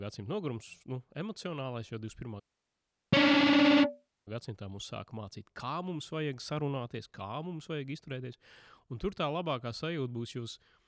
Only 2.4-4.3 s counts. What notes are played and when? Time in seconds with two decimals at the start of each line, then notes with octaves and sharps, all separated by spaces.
3.13 C#4 D4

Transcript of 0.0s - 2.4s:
gadsimta nogurums, nu, emocionālais, jo 21.